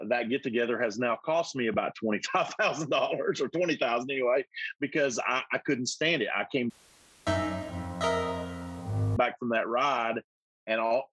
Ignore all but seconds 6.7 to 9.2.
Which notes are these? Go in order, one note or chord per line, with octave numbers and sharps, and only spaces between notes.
F#2 D#4 E5
F2
A#4 D#5 E5
G#1